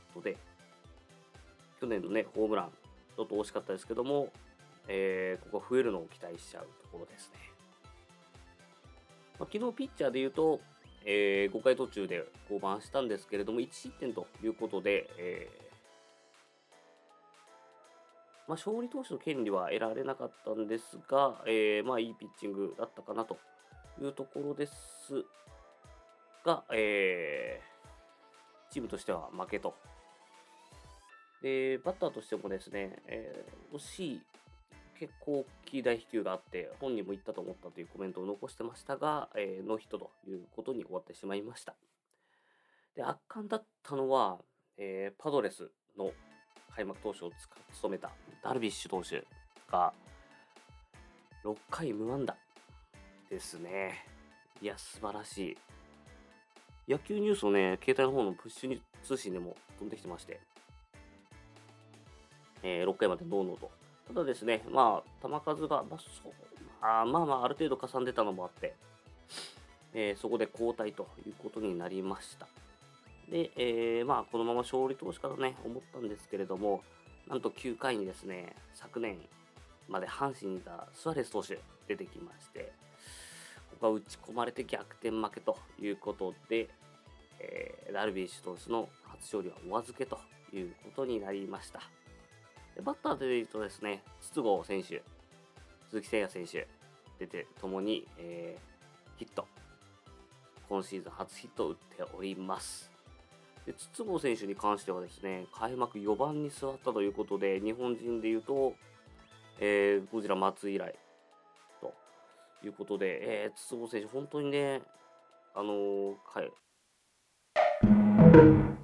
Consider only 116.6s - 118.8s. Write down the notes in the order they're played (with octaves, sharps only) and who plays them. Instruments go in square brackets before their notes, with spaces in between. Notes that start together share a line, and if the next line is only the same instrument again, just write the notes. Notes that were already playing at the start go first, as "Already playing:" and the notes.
[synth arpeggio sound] D5 D#5 F5
[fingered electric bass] A2 G#3 A3
[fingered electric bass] F#1 D2 G#2 [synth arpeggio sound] E3 G#3
[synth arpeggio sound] C#3 D#4 A#4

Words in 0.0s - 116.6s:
ので、去年のね、ホームラン、ちょっと惜しかったですけども、えーここが増えるのを期待しちゃうところですね。まあ、昨日ピッチャーで言うと、え5回途中で降板したんですけれども、1失点ということで、えー まあ、勝利投手の権利は得られなかったんですが、えーまあ、いいピッチングだったかなというところですが、えーチームとしては負けと。で、バッターとしてもですね、えー惜しい、結構大きい大飛球があって、本人も言ったと思ったというコメントを残してましたが、えーノーヒットということに終わってしまいました。で、圧巻だったのは、えーパドレスの開幕投手を務めたダルビッシュ投手が 6回無安打 ですね。いや、素晴らしい。野球ニュースをね、携帯の方のプッシュ通信でも飛んできてまして、えー6回までノーノーと。ただですね、まあ、球数が、まあ、そうまあまあまあ、ある程度かさんでたのもあって、えーそこで交代ということになりました。で、えーまあ、このまま勝利投手からね、思ったんですけれども、なんと9回にですね、昨年 まで阪神にいたスアレス投手出てきまして、ここが打ち込まれて逆転負けということで、えーダルビッシュ投手の初勝利はお預けということになりました。でバッターでいうとですね、筒香選手、鈴木誠也選手、出てともに、えーヒット、今シーズン初ヒットを打っております。で筒香選手に関してはですね、開幕4番に座ったということで、日本人でいうと、えーゴジラ松以来ということで、えー筒香選手、本当にね、あのー